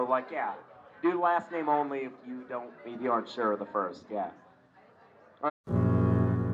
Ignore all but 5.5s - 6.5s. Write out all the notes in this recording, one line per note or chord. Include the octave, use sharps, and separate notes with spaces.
A#1 F#2